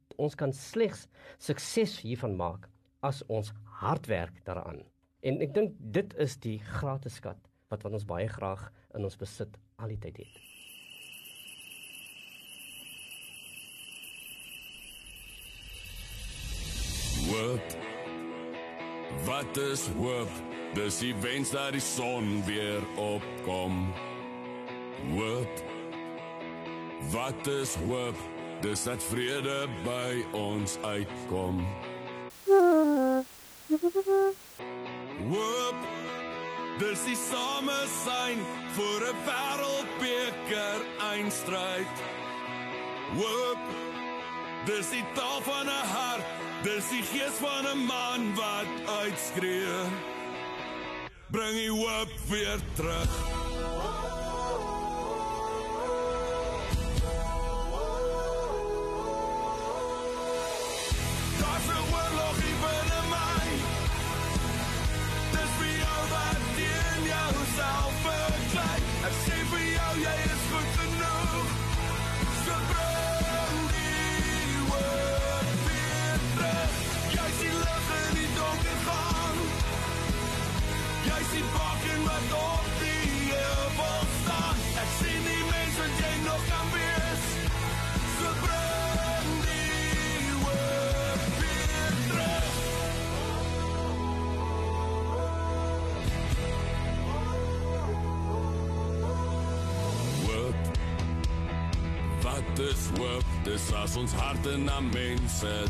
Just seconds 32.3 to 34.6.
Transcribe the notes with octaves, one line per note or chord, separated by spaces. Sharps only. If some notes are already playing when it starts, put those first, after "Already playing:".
G4
F4
D#4
D4
C4
D#4
F4
G4
G4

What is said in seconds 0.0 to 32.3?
ons kan slegs sukses hiervan maak as ons hard werk daaraan. En ek dink dit is die gratis skat wat wat ons baie graag in ons besit al die tyd het. Hoop. Wat is hoop? Dis die wens dat die son weer opkom. Hoop. Wat is hoop? Dis dat vrede by ons uitkom.